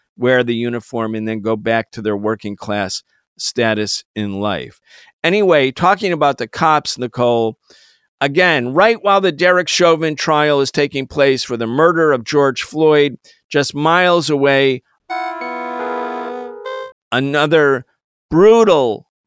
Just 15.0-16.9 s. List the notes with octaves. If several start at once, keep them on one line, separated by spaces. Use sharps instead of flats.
E4 F4 F#5
B3 C#7
G#4 A#4 B4
C5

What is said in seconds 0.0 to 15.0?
wear the uniform, and then go back to their working class status in life. Anyway, talking about the cops, Nicole, again, right while the Derek Chauvin trial is taking place for the murder of George Floyd, just miles away,